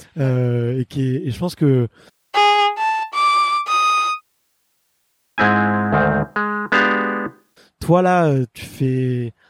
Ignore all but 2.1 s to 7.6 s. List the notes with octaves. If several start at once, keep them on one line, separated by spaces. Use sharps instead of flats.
G#4
A5
D6
D#6
G#2 G#3 C4 E4 G#5
D2 G#2 D#3 C4
G#3
G#3 B3 D4 F#4 G4 F5